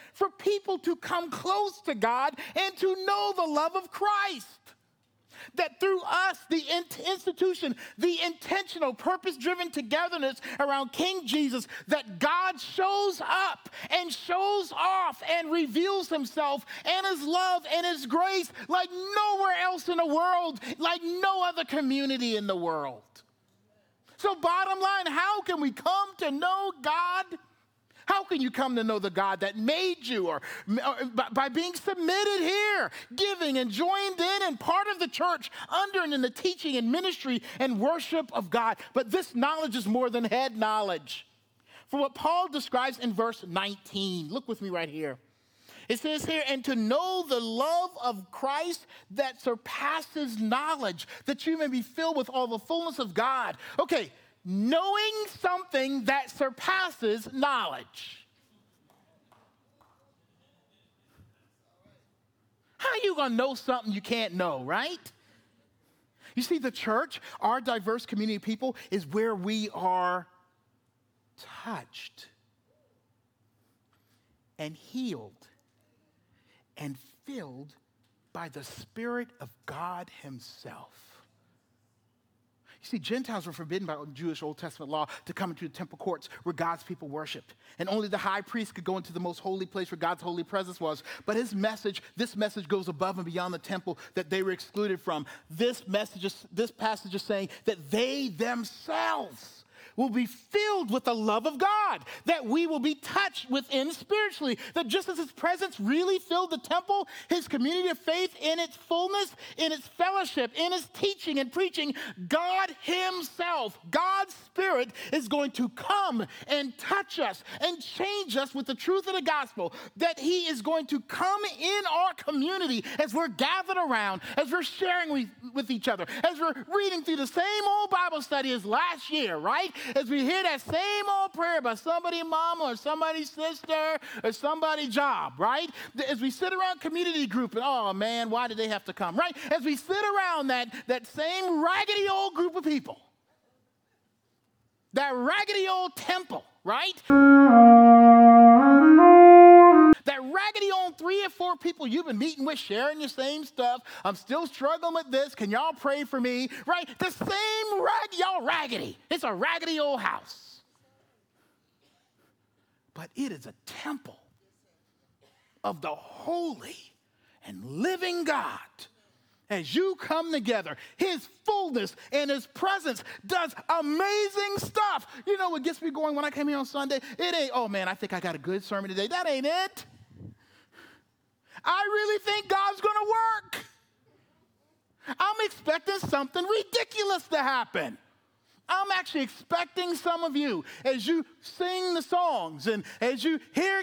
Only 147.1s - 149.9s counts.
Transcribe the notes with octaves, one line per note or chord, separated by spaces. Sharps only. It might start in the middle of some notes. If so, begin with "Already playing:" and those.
Already playing: C#4
A#3
C#4
D#4
F4
D#4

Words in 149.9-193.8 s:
That raggedy old three or four people you've been meeting with, sharing the same stuff. I'm still struggling with this. Can y'all pray for me? Right? The same rag, y'all raggedy. It's a raggedy old house but it is a temple of the holy and living God. As you come together, His fullness and His presence does amazing stuff. You know what gets me going when I came here on Sunday? It ain't, oh man, I think I got a good sermon today. That ain't it. I really think God's gonna work. I'm expecting something ridiculous to happen. I'm actually expecting some of you as you sing the songs and as you hear